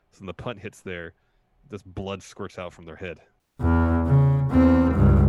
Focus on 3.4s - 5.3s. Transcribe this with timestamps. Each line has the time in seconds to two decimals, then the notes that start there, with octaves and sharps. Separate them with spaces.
3.61 E2
4.06 C#3
4.51 E2 C4
4.94 C#2 G2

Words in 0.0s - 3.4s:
So when the punt hits there, this blood squirts out from their head.